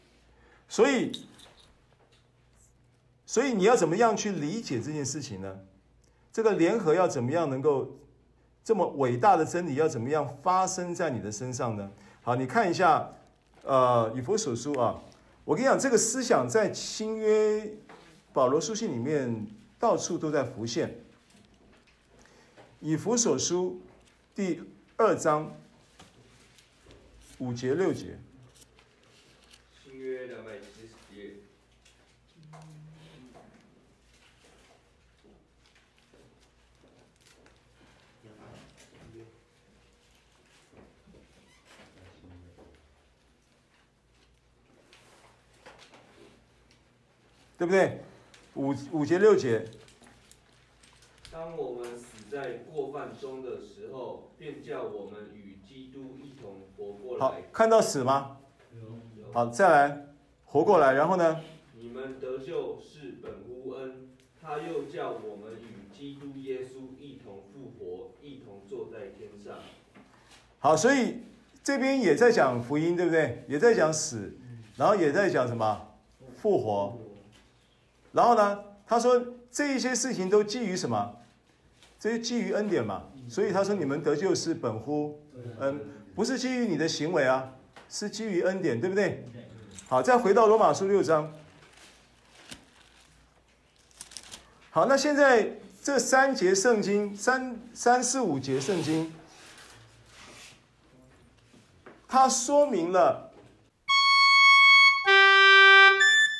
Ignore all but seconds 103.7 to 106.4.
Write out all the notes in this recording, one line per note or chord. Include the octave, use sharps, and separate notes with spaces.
C#6
G4
A6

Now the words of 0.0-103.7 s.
所以所以你要怎么样去理解这件事情呢？这个联合要怎么样能够？这么伟大的真理要怎么样发生在你的身上呢？好，你看一下，呃，以弗所书啊，我跟你讲，这个思想在新约保罗书信里面到处都在浮现。以弗所书第二章五节六节，新约两百七十页。对不对？五五节六节。当我们死在过犯中的时候，便叫我们与基督一同活过来。好，看到死吗？有。有。好，再来活过来，然后呢？你们得救是本乎恩，他又叫我们与基督耶稣一同复活，一同坐在天上。好，所以这边也在讲福音，对不对？也在讲死，然后也在讲什么？复活。然后呢，他说这一些事情都基于什么？这些基于恩典嘛。所以他说你们得救是本乎恩，不是基于你的行为啊，是基于恩典，对不对？好，再回到罗马书六章。好，那现在这三节圣经，三三四五节圣经，它说明了